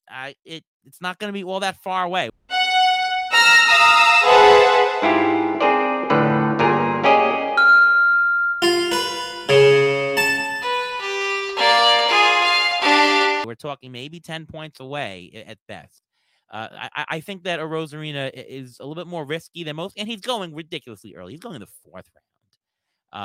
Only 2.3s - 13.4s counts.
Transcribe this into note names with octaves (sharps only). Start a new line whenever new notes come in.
F#5
A#5 E6 F6 A#6
F5 A#5 D#6 E6
G#4 B4 C5 E5 F#5 A5
G#2 E4 F4 G4
C4 D4 G#4 A#4 C5 D5
F2 A2 D3 B4
G1 A#2 G#4 A#4
A#3 C#4 G4 G#4 D5 D#5
F6
F4
B4
C#3
A5
B4
G4
A#3 D5
F4 G#4
F5
D4 G4